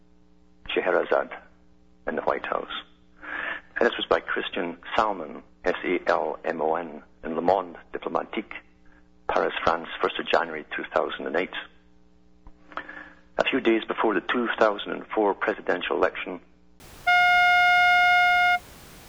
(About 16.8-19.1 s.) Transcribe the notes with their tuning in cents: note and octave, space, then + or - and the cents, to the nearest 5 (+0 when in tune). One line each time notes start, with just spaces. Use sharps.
F5 +40